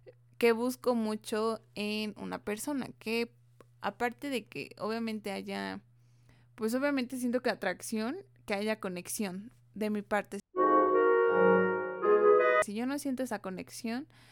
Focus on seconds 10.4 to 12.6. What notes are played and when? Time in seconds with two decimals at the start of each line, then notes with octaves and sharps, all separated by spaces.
10.55 F2 F3 G#3 D#4 F#4
10.92 F#4 A#4
11.28 G#2 D#3 F#3
12.01 B2 G#3 F4 G#4
12.20 G#4 B4
12.39 B4 D#5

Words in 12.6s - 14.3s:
Si yo no siento esa conexión,